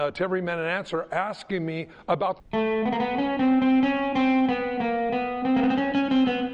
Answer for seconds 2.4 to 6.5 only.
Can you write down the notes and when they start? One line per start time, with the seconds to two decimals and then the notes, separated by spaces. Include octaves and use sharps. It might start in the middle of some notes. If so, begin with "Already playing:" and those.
2.53 A3
2.86 B3
2.92 A#3
3.00 B3
3.18 C#4
3.39 C4
3.62 C4
3.83 C#4
4.15 C4
4.49 B3
4.80 A#3
5.12 B3
5.45 C4
5.56 A#3
5.63 B3
5.70 C4
5.78 C#4
5.95 C#4
6.11 C4
6.27 B3